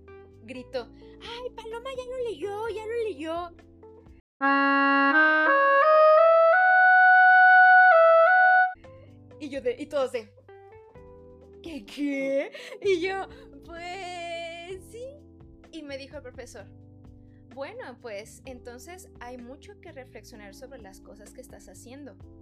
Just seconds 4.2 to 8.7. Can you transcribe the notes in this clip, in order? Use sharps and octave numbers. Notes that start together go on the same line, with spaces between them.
C#4
D#4
C#5
D#5
E5
F#5
E5
F#5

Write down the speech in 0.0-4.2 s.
gritó, ¡ay, Paloma ya lo leyó, ya lo leyó!